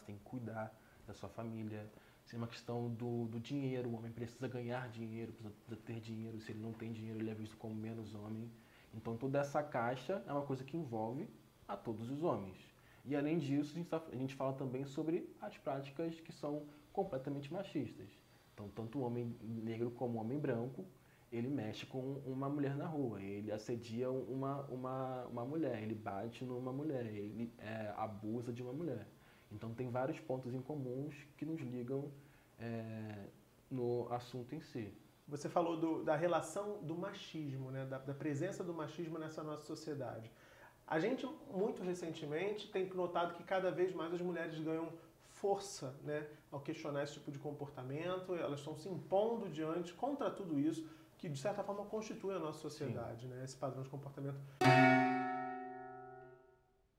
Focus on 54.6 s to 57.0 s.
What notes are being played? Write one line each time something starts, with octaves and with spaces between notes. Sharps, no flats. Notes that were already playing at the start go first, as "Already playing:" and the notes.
C3 F#4